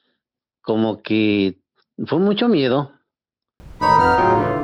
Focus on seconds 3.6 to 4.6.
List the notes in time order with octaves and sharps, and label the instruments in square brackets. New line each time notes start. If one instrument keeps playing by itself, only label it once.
[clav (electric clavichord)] A1 C#5 [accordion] D#3 [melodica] D#4 [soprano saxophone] B5
[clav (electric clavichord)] F2 [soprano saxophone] B3 [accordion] F6
[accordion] A2 C#3 [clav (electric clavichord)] F#3 C#5 G5 [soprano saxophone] F4
[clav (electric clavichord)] D3 E3